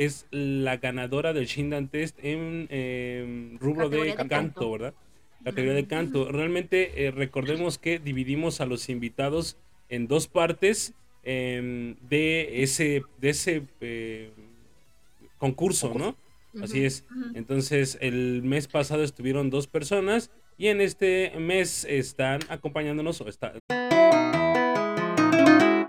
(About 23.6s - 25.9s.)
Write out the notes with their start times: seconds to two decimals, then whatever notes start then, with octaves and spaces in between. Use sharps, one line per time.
23.70 B3
23.91 F#3 E4
24.12 B2 D#4
24.33 E2 E4
24.55 B3
24.75 G#3
24.97 F3
25.17 A#2 D#4
25.32 E4
25.39 C#4
25.46 D#4 F4
25.59 G#3 E4 F#4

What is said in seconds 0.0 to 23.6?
es la ganadora del Shindan Test en eh, rubro de, Categoría de canto, canto. ¿verdad? Categoría de canto. Realmente eh, recordemos que dividimos a los invitados en dos partes em, de ese, de ese eh, concurso, ¿no? Así es. Entonces, el mes pasado estuvieron dos personas y en este mes están acompañándonos, o está-